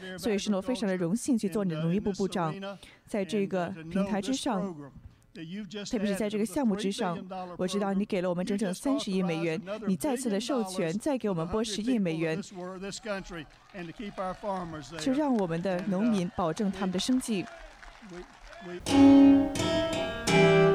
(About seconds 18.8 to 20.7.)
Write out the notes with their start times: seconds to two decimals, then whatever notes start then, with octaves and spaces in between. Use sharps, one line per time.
18.86 G2 C#4 D#4
19.55 D#4 E4
19.93 A#3
20.27 E3 G3 D4 E4 G4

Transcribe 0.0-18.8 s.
所以，是诺非常的荣幸去做你的农业部部长。在这个平台之上，特别是在这个项目之上，我知道你给了我们整整三十亿美元。你再次的授权，再给我们拨十亿美元，就让我们的农民保证他们的生计。